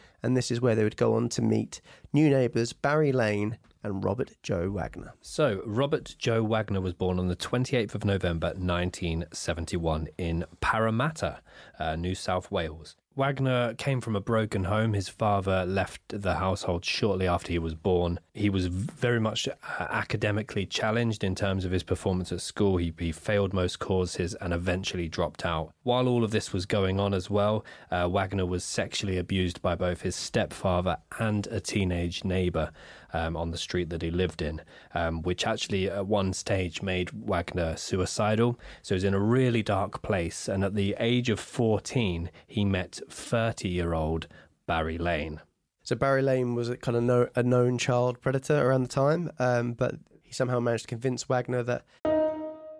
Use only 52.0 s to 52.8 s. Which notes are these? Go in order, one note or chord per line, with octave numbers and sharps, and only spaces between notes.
D#4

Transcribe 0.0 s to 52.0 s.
and this is where they would go on to meet new neighbours Barry Lane and Robert Joe Wagner. So, Robert Joe Wagner was born on the 28th of November 1971 in Parramatta, uh, New South Wales. Wagner came from a broken home. His father left the household shortly after he was born. He was very much uh, academically challenged in terms of his performance at school. He, he failed most courses and eventually dropped out. While all of this was going on as well, uh, Wagner was sexually abused by both his stepfather and a teenage neighbour um, on the street that he lived in, um, which actually at one stage made Wagner suicidal. So he was in a really dark place. And at the age of 14, he met 30 year old Barry Lane. So Barry Lane was a kind of know, a known child predator around the time, um, but he somehow managed to convince Wagner that